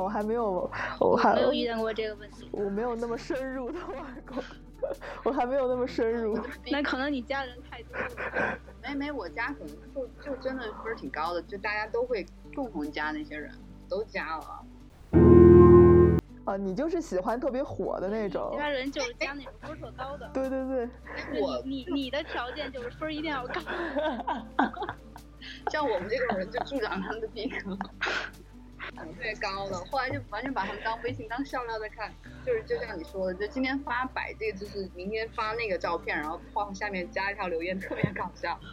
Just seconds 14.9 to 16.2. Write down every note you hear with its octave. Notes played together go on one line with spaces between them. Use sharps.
B1 E2 G#2 F4